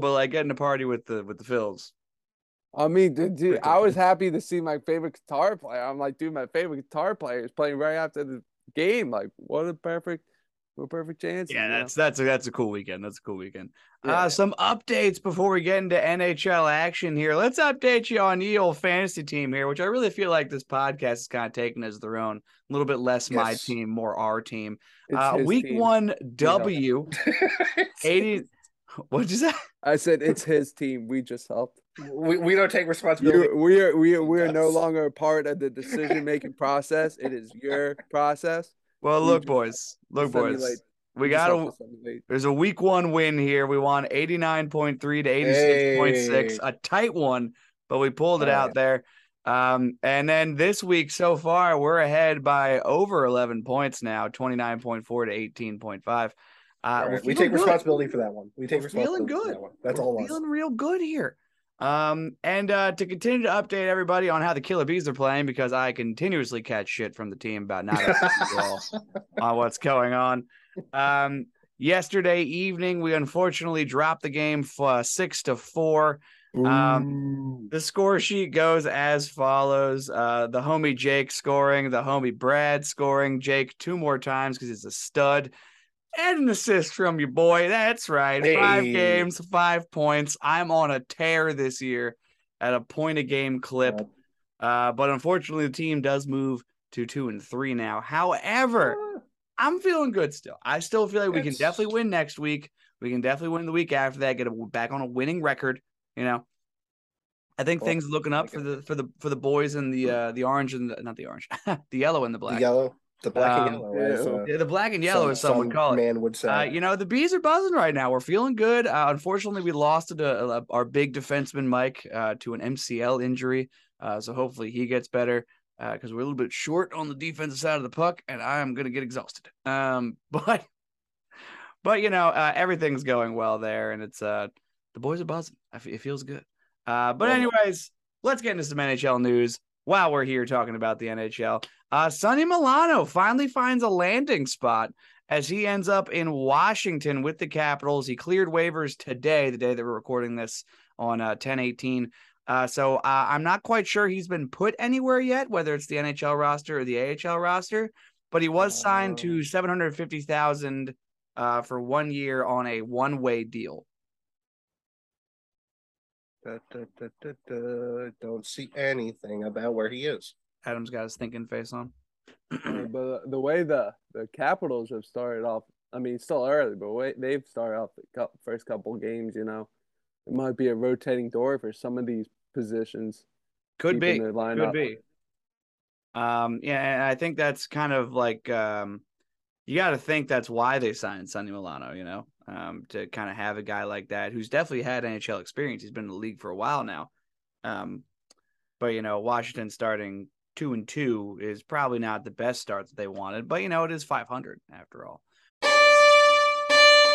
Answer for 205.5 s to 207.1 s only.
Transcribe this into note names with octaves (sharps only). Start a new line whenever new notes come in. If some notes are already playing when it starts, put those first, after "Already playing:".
D5
D5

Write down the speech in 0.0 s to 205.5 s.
But like getting a party with the with the Phils. I mean dude, dude, I was happy to see my favorite guitar player. I'm like, dude, my favorite guitar player is playing right after the game. Like what a perfect what a perfect chance. Yeah, you know? that's that's a that's a cool weekend. That's a cool weekend. Yeah. Uh, some updates before we get into NHL action here. Let's update you on the old fantasy team here, which I really feel like this podcast is kind of taken as their own. A little bit less my team, more our team. It's Uh, his week team. one W eighty. What'd you say? I said it's his team. We just helped. we, we don't take responsibility. You, we are we are we are no longer a part of the decision making process. It is your process. Well, look, boys, look, Simulate- boys. We got a. There's a week one win here. We won 89.3 to 86.6, Hey. a tight one, but we pulled it Hey. out there. Um, and then this week so far, we're ahead by over 11 points now, 29.4 to 18.5. Uh, right, we take good. responsibility for that one. We take We're feeling responsibility for good. that one. That's We're all of us. feeling real good here. Um, and uh, to continue to update everybody on how the Killer Bees are playing, because I continuously catch shit from the team about not updating you all on what's going on. Um, yesterday evening, we unfortunately dropped the game for six to four. Um, The score sheet goes as follows: uh, the homie Jake scoring, the homie Brad scoring, Jake two more times because he's a stud, and an assist from your boy. That's right, five games, five points. I'm on a tear this year at a point a game clip. Uh, but unfortunately, the team does move to two and three now. However, I'm feeling good still. I still feel like we can definitely win next week. We can definitely win the week after that. Get a, back on a winning record. You know, I think things looking up for the for the for the boys in the uh the orange and the, not the orange, the yellow and the the black. yellow, the black Um, and yellow. as, uh, Yeah, the black and yellow, some- as some would call it. Man would say. Uh, you know, the bees are buzzing right now. We're feeling good. Uh, unfortunately, we lost to uh, our big defenseman Mike uh, to an MCL injury. Uh, so hopefully he gets better because we're a little bit short on the defensive side of the puck, and I am going to get exhausted. Um, but but you know, uh, everything's going well there, and it's uh the boys are buzzing. It feels good. Uh, but anyways, let's get into some NHL news while we're here talking about the NHL. Uh, Sonny Milano finally finds a landing spot as he ends up in Washington with the Capitals. He cleared waivers today, the day that we're recording this on uh, 1018. Uh, so uh, I'm not quite sure he's been put anywhere yet, whether it's the NHL roster or the AHL roster, but he was signed to 750,000 uh, for one year on a one-way deal. Da, da, da, da, da. Don't see anything about where he is. Adam's got his thinking face on. But the way the the Capitals have started off, I mean, it's still early, but way they've started off the first couple games, you know, it might be a rotating door for some of these positions. Could be. Could lineup. be. Um, yeah, and I think that's kind of like um, you got to think that's why they signed Sonny Milano. You know, um, to kind of have a guy like that who's definitely had NHL experience. He's been in the league for a while now. Um, but you know, Washington starting two and two is probably not the best start that they wanted. But you know, it is 500 after all.